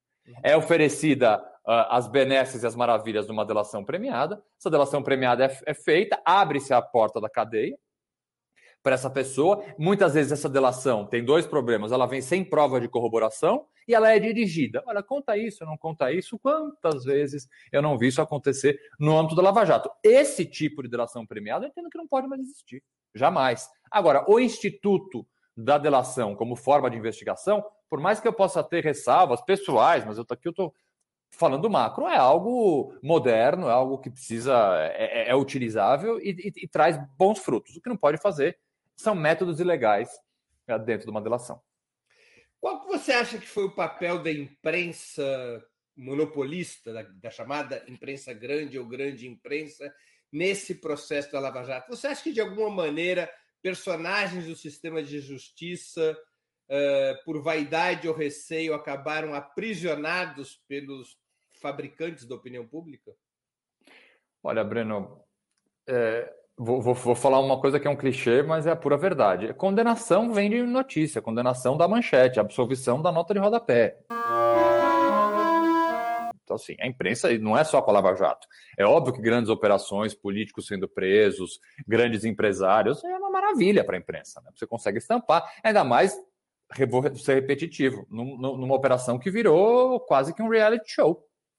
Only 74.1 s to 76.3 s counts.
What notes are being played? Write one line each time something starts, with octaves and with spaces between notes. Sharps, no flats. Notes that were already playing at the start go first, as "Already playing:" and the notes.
Already playing: A#3
A#2
E4
C#4
G#3
E4
E4
A#3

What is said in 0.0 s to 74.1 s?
É oferecida uh, as benesses e as maravilhas de uma delação premiada. Essa delação premiada é, é feita, abre-se a porta da cadeia para essa pessoa. Muitas vezes essa delação tem dois problemas. Ela vem sem prova de corroboração e ela é dirigida. Olha, conta isso, não conta isso. Quantas vezes eu não vi isso acontecer no âmbito da Lava Jato? Esse tipo de delação premiada eu entendo que não pode mais existir. Jamais. Agora, o Instituto da Delação como forma de investigação por mais que eu possa ter ressalvas pessoais, mas eu tô aqui eu estou falando macro, é algo moderno, é algo que precisa, é, é, é utilizável e, e, e, traz bons frutos. O que não pode fazer são métodos ilegais é, dentro de uma delação. Qual que você acha que foi o papel da imprensa monopolista, da, da chamada imprensa grande ou grande imprensa, nesse processo da Lava Jato? Você acha que, de alguma maneira, personagens do sistema de justiça uh, por vaidade ou receio, acabaram aprisionados pelos fabricantes da opinião pública? Olha, Breno, é, vou, vou, vou, falar uma coisa que é um clichê, mas é a pura verdade. Condenação vem de notícia, condenação da manchete, absolvição da nota de rodapé.